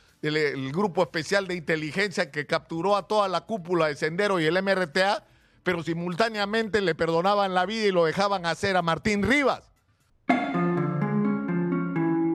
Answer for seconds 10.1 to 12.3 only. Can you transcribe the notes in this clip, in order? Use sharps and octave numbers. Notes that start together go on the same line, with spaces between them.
C#4 F5
F3
D3
G#3
C#4
F3
C#4
E3